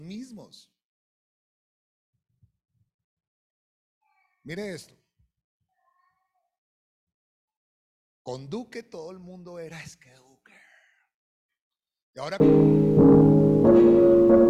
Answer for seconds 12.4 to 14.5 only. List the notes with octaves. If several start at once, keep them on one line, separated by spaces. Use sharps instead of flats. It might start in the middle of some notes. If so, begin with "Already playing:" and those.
Already playing: D#3 G#3 C#4 A#4
D#3 G#3 C#4 A#4
A#3 F4 C#5
A#3 F4 C#5